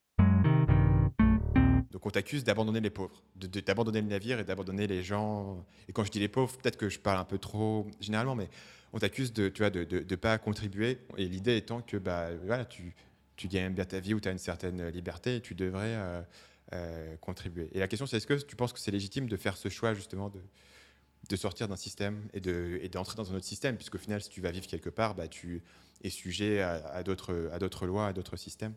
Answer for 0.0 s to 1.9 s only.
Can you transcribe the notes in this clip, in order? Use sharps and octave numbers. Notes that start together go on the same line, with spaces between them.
F#2 F#3 G#3
C3 D#3
A#1 G2 C3 D#3
A#1 F#2 A3
D1
A#1 D#2 A#2 C4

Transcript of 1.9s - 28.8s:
Donc on t'accuse d'abandonner les pauvres, d'abandonner le navire et d'abandonner les gens. Et quand je dis les pauvres, peut-être que je parle un peu trop généralement, mais on t'accuse de tu vois, de, de, pas contribuer. Et l'idée étant que bah, voilà, tu, tu gagnes bien ta vie ou tu as une certaine liberté et tu devrais euh, euh, contribuer. Et la question, c'est est-ce que tu penses que c'est légitime de faire ce choix justement de, de sortir d'un système et de et d'entrer dans un autre système, puisqu'au final, si tu vas vivre quelque part, bah, tu es sujet à, à d'autres lois, à d'autres systèmes?